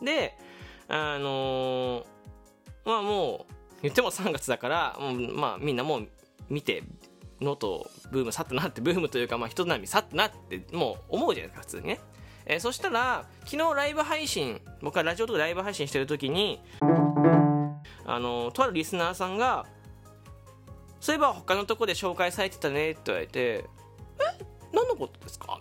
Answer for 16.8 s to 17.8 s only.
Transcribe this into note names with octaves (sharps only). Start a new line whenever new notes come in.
D3
E3
D3
D3
E3
D3